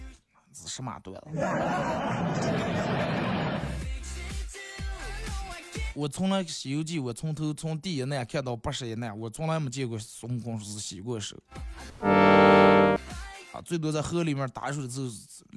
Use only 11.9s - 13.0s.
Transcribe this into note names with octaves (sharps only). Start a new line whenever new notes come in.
G2 D#3 G3 A#3 A4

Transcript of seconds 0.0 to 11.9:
是什么段子？我从来《西游记》，我从头从第一难看到八十一难，我从来没见过孙悟空是洗过手，